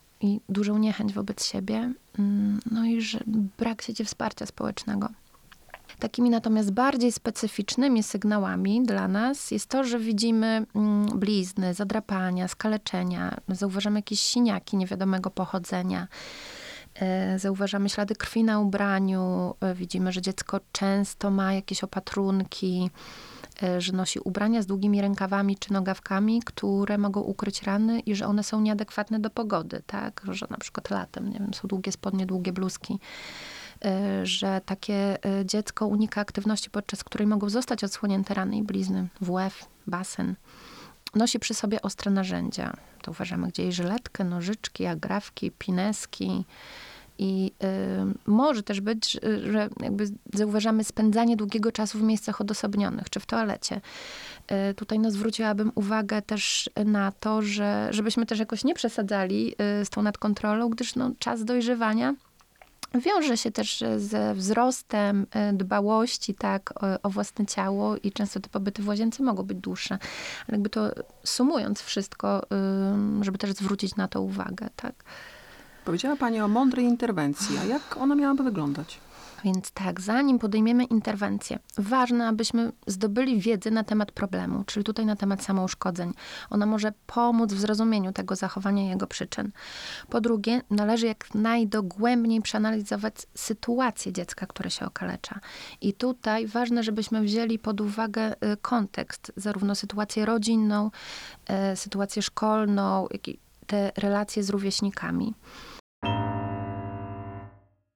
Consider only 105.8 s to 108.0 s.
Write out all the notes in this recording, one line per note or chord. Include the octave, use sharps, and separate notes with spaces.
A1 G2 A#5 E7 G7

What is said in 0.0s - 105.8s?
i dużą niechęć wobec siebie, mm, no i że brak sieci wsparcia społecznego. Takimi natomiast bardziej specyficznymi sygnałami dla nas jest to, że widzimy mm, blizny, zadrapania, skaleczenia, zauważamy jakieś siniaki niewiadomego pochodzenia. E, Zauważamy ślady krwi na ubraniu, e, widzimy, że dziecko często ma jakieś opatrunki, e, że nosi ubrania z długimi rękawami czy nogawkami, które mogą ukryć rany i że one są nieadekwatne do pogody, tak? Że na przykład latem, nie wiem, są długie spodnie, długie bluzki. E, Że takie e, dziecko unika aktywności, podczas której mogą zostać odsłonięte rany i blizny, WF, basen. Nosi przy sobie ostre narzędzia. To uważamy gdzieś żyletkę, nożyczki, agrafki, pineski. I y, może też być, że jakby zauważamy spędzanie długiego czasu w miejscach odosobnionych, czy w toalecie. Y, tutaj no, zwróciłabym uwagę też na to, że żebyśmy też jakoś nie przesadzali y, z tą nadkontrolą, gdyż no, czas dojrzewania wiąże się też ze wzrostem y, dbałości, tak, o, o własne ciało i często te pobyty w łazience mogą być dłuższe. Ale jakby to sumując wszystko, żeby też zwrócić na to uwagę, tak. Powiedziała Pani o mądrej interwencji, a jak ona miałaby wyglądać? Więc tak, zanim podejmiemy interwencję, ważne, abyśmy zdobyli wiedzę na temat problemu, czyli tutaj na temat samouszkodzeń. Ona może pomóc w zrozumieniu tego zachowania i jego przyczyn. Po drugie, należy jak najdogłębniej przeanalizować sytuację dziecka, które się okalecza. I tutaj ważne, żebyśmy wzięli pod uwagę y, kontekst, zarówno sytuację rodzinną, y, sytuację szkolną, jak i te relacje z rówieśnikami